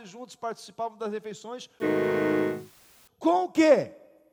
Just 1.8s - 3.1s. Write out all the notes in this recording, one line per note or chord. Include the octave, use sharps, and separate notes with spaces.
G#2 B2 D#3 A3 F#4